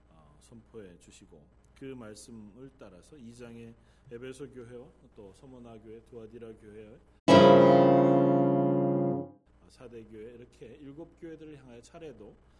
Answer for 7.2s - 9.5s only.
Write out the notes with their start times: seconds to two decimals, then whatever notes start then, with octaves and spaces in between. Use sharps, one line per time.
7.28 G2 C#3 F3 A#3 C#4 E4